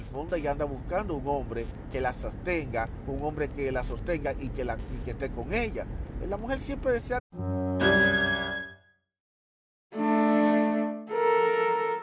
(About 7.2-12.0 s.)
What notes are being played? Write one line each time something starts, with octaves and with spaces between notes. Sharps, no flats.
F#2
C2 G3 G#6
A3 D4
A4 A#4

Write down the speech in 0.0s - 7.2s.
fondo ella anda buscando un hombre que la sostenga, un hombre que la sostenga y que, la, y que esté con ella. La mujer siempre desea